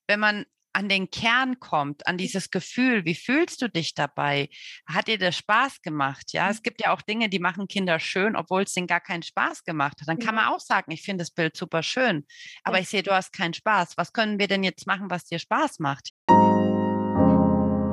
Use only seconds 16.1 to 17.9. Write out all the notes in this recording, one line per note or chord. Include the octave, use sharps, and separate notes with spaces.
G#2 F#3 C4 A#5
F2 C#3 G#3 C4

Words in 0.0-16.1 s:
Wenn man an den Kern kommt, an dieses Gefühl, wie fühlst du dich dabei? Hat dir das Spaß gemacht? Ja, es mhm. gibt ja auch Dinge, die machen Kinder schön, obwohl es denen gar keinen Spaß gemacht hat. Dann kann man auch sagen, ich finde das Bild super schön, aber ja. ich sehe, du hast keinen Spaß. Was können wir denn jetzt machen, was dir Spaß macht?